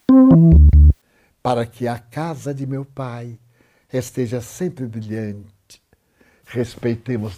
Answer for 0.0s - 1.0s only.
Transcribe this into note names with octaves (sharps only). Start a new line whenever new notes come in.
C4
E3
D2
D2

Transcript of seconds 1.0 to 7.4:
para que a casa de meu pai esteja sempre brilhante. Respeitemos